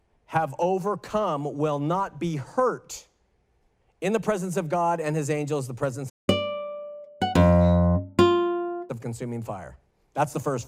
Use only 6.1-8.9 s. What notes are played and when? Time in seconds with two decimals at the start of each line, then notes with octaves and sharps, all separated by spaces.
6.29 D5
7.22 F#5
7.35 F2
8.19 F4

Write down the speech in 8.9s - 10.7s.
of consuming fire. That's the first